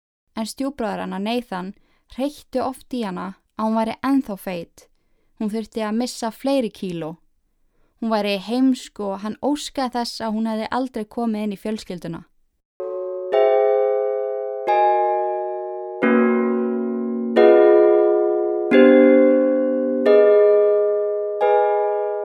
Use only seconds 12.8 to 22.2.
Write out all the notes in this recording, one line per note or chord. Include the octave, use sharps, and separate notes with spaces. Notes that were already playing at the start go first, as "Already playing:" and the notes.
Already playing: F#4 A4 C#5
G#4 C5 E5 G5
F#4 A#4 D#5 G#5
A#3 C#4 F#4 B4
F4 G#4 B4 D#5 F#5
B3 D4 G4 C5
G#4 B4 D#5
G#4 B4 D#5 G#5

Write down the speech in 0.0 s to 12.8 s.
en stjúbræður hana Nathan reykti oft í hana að hún væri enþá feit, hún þurfti að missa fleiri kíló. Hún væri heimsk og hann óskaði þess að hún hefði aldrei komið inn í fjölskylduna.